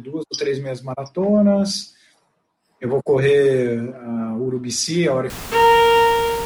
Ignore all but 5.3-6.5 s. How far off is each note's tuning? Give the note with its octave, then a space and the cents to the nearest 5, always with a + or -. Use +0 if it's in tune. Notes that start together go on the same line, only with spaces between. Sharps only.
A#4 -10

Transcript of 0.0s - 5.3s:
duas ou três meias maratonas. Eu vou correr a Urubici, a hora